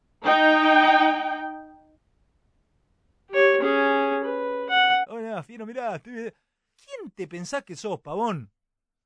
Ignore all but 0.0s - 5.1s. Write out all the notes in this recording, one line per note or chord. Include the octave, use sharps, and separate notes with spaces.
D#4 G5
G4 C#5
C#4 G#4
B4
F#5